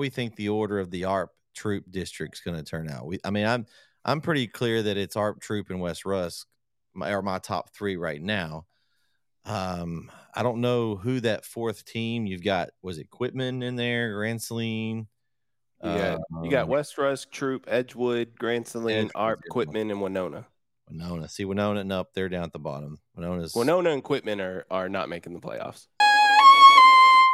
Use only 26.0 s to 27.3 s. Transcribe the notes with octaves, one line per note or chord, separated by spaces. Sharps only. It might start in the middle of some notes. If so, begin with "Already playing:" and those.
Already playing: G#5
C#6
C6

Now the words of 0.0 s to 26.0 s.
we think the order of the ARP Troup district's going to turn out. We, I mean, I'm I'm pretty clear that it's ARP Troup and West Rusk my, are my top three right now. Um, I don't know who that fourth team you've got. Was it Quitman in there? Grand Saline? You got, you got Um, West Rusk, Troup, Edgewood, Grand Saline, Arp. Quitman, and Winona. Winona. See Winona and up there down at the bottom. Winona's Winona and Quitman are, are not making the playoffs